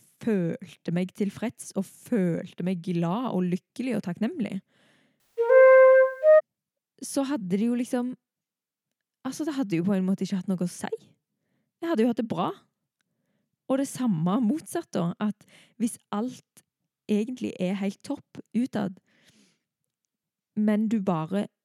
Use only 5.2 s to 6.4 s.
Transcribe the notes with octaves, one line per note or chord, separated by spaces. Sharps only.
A#4
C5
D#5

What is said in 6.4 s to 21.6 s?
så hadde det jo liksom Altså, det hadde jo på en måte ikke hatt noe å si. Jeg hadde jo hatt det bra. Og det samme motsatt, da. At hvis alt egentlig er helt topp utad, men du bare